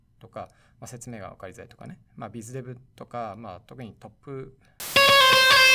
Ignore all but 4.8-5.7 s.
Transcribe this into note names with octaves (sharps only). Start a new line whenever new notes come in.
C#5
C#5
C5
C5
C#5
C5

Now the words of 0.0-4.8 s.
とか、まあ、説明が分かりづらいとかね、まあ、ビズデブとか、まあ、特にトップ